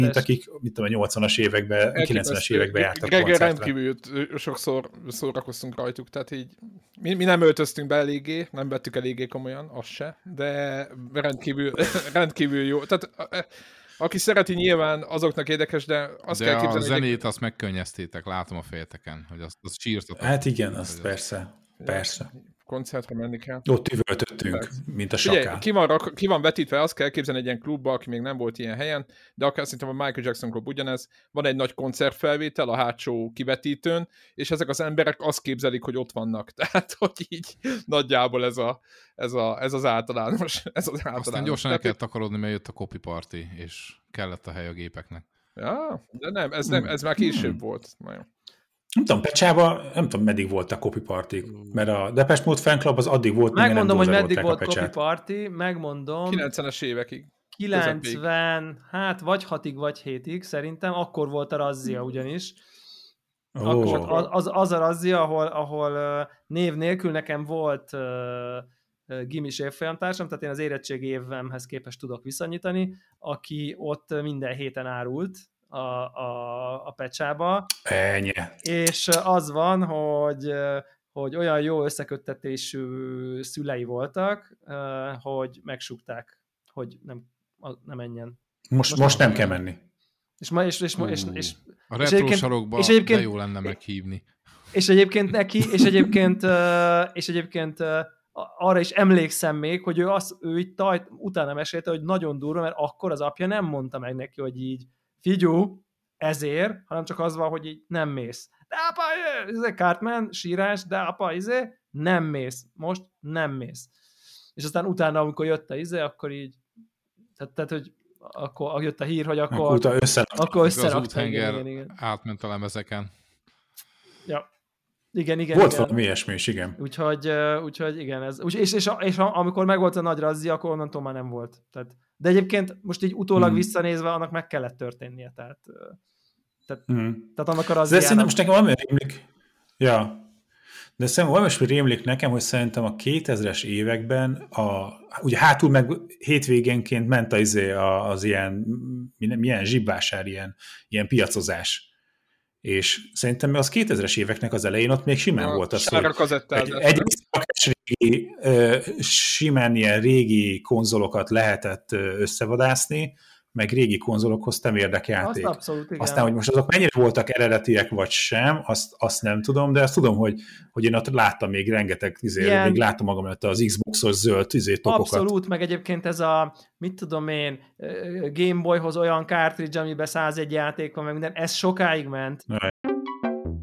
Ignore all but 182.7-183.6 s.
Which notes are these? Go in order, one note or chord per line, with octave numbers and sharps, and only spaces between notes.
C4 C#4 G4
B5 C#6
A#3 F#4 C5 E5 G5
E2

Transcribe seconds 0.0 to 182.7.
mint akik, mit tudom, a 80-as években, 90-es években jártak koncertre. rendkívül sokszor szórakoztunk rajtuk, tehát így mi, mi nem öltöztünk be eléggé, nem vettük eléggé komolyan, az se, de rendkívül, rendkívül jó. Tehát aki szereti nyilván, azoknak érdekes, de azt De kell a képzelni, hogy zenét azt megkönnyeztétek, látom a fejeteken, hogy azt, azt sírtatok. Hát igen, az Hogy persze. Persze. Koncertre menni kell. Ott üvöltöttünk, mint a Figyelj, sakál. ki van, rak- ki van vetítve, azt kell képzelni egy ilyen klubba, aki még nem volt ilyen helyen, de akár szerintem a Michael Jackson klub ugyanez, van egy nagy koncertfelvétel a hátsó kivetítőn, és ezek az emberek azt képzelik, hogy ott vannak. Tehát, hogy így nagyjából ez, a, ez, a, ez az általános. Ez az általános. Aztán gyorsan el kellett takarodni, mert jött a copy party, és kellett a hely a gépeknek. Ja, de nem, ez, nem, ez már később volt. Nagyon. Nem tudom, Pecsába, nem tudom, meddig volt a copy party, mert a Depeche Mode fan club az addig volt, Megmondom, nem hogy meddig volt a Copy. Party, megmondom. 90-es évekig. 90, hát vagy 6-ig, vagy 7-ig szerintem, akkor volt a razzia ugyanis. Ó, Akkor az, az, az a razzia, ahol, ahol név nélkül nekem volt uh, gimis évfolyamtársam, tehát én az érettségi évemhez képest tudok viszonyítani, aki ott minden héten árult a, a, a pecsába, Ennyi. és az van, hogy hogy olyan jó összeköttetésű szülei voltak, hogy megsukták, hogy nem, nem menjen. Most, most nem kell menni. És, ma, és, és, és, és, A és retro egyébként- sarokba és egyébként- de jó lenne meghívni. és egyébként neki, és egyébként, és egyébként arra is emlékszem még, hogy ő, azt, ő így tajt, utána mesélte, hogy nagyon durva, mert akkor az apja nem mondta meg neki, hogy így figyú, ezért, hanem csak az van, hogy így nem mész. De apa, ez egy Cartman, sírás, de apa, izé, nem mész. Most nem mész. És aztán utána, amikor jött a izé, akkor így, tehát, tehát hogy akkor jött a hír, hogy akkor, Akkor utána össze... akkor Az. Igen, úthenger igen, igen. átment a lemezeken. Ja. Igen, igen, Volt igen. valami ilyesmi is, igen. Úgyhogy, úgyhogy igen, ez, úgy- és, és, és, amikor megvolt a nagy razzia, akkor onnantól már nem volt. Tehát, de egyébként most így utólag Hmm. visszanézve, annak meg kellett történnie. Tehát, ö, Mm. tehát annak a De razziának... szerintem most nekem valami rémlik. Ja. De szerintem valami rémlik nekem, hogy szerintem a 2000-es években a, ugye hátul meg hétvégenként ment az, izé az ilyen, milyen, zsibbásár, ilyen, ilyen piacozás. És szerintem az 2000-es éveknek az elején ott még simán volt az, hogy egy, nem? egy szakás régi, simán ilyen régi konzolokat lehetett összevadászni, meg régi konzolokhoz nem Azt érdekjáték. abszolút, igen. Aztán, hogy most azok mennyire voltak eredetiek, vagy sem, azt, azt nem tudom, de azt tudom, hogy, hogy én ott láttam még rengeteg, izé, még láttam magam előtt az Xboxos zöld izé, topokat. Abszolút, meg egyébként ez a, mit tudom én, Game Boyhoz olyan cartridge, amiben 101 játék van, meg minden, ez sokáig ment, Jaj.